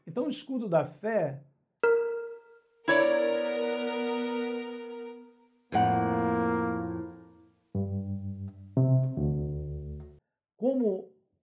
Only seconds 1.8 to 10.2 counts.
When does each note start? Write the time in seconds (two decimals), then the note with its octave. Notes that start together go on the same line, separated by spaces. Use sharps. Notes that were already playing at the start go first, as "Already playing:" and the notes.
1.83 A#4
2.88 B3 E4 A#4 C#5 D5
5.72 F2 A2 A#3 F#5
7.75 G2
8.77 C3
9.17 D2